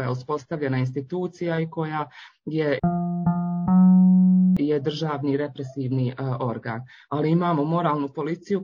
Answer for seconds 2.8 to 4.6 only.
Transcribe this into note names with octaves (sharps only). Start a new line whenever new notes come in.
F3
F3
F#3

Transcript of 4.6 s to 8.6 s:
je državni represivni a, organ. Ali imamo moralnu policiju